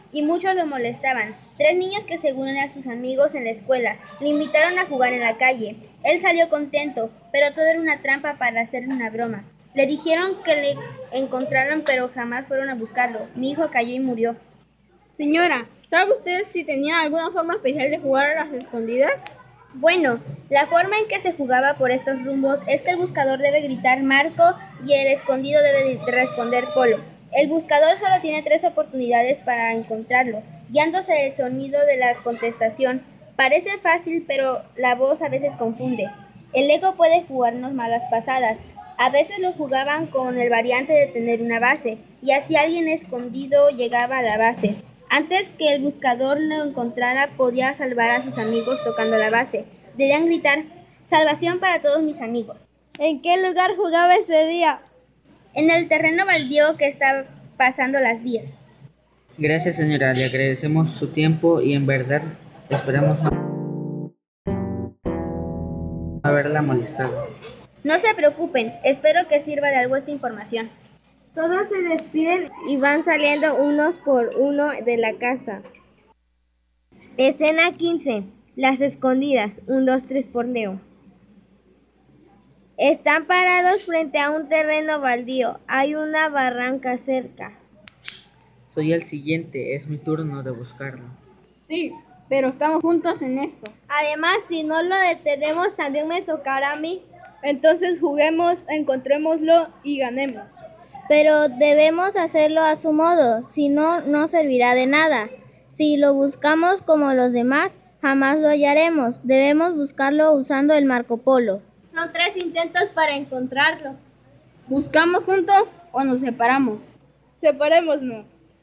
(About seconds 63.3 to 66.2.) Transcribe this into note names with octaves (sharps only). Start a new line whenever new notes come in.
D3 F3 G3 A#3
F#2 A#2 F#3 G3
D#1 E2 E3 F#3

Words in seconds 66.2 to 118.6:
haberla molestado. No se preocupen, espero que sirva de algo esta información. Todos se despiden y van saliendo unos por uno de la casa. Escena 15. Las escondidas. 1, 2, 3 por Leo. Están parados frente a un terreno baldío. Hay una barranca cerca. Soy el siguiente, es mi turno de buscarlo. Sí, pero estamos juntos en esto. Además, si no lo detenemos, también me tocará a mí. Entonces juguemos, encontrémoslo y ganemos. Pero debemos hacerlo a su modo, si no, no servirá de nada. Si lo buscamos como los demás, jamás lo hallaremos. Debemos buscarlo usando el Marco Polo. Son tres intentos para encontrarlo. ¿Buscamos juntos o nos separamos? Separémonos.